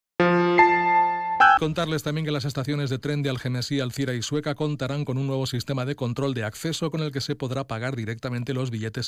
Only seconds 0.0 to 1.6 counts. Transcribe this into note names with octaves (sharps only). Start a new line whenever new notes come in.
F3
A5 C7
G5 G#5 E6 F#6 G6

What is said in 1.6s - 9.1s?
contarles también que las estaciones de tren de Algemesí, Alcira y Sueca contarán con un nuevo sistema de control de acceso con el que se podrá pagar directamente los billetes